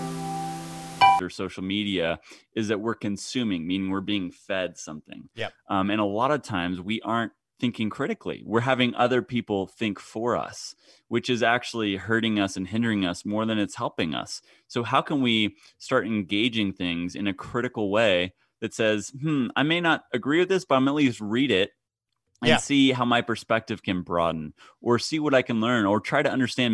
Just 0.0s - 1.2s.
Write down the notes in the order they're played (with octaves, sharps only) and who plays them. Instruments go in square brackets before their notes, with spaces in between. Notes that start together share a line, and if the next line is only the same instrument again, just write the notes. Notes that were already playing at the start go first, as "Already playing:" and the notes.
Already playing: [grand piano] E3 C4 G4
[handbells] G5 B5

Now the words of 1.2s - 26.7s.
or social media. Is that we're consuming, meaning we're being fed something. Yeah. Um, and a lot of times we aren't thinking critically. We're having other people think for us, which is actually hurting us and hindering us more than it's helping us. So, how can we start engaging things in a critical way that says, hmm, I may not agree with this, but I'm at least read it and yeah. see how my perspective can broaden or see what I can learn or try to understand